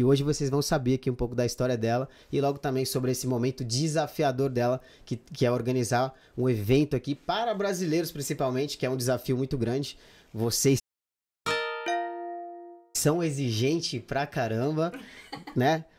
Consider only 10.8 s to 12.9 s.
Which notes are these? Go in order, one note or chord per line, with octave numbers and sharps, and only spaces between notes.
A#4 D#5 A5 D#6 E6
F4 F5 A#6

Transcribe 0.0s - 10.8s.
hoje vocês vão saber aqui um pouco da história dela e logo também sobre esse momento desafiador dela, que, que é organizar um evento aqui para brasileiros, principalmente, que é um desafio muito grande. Vocês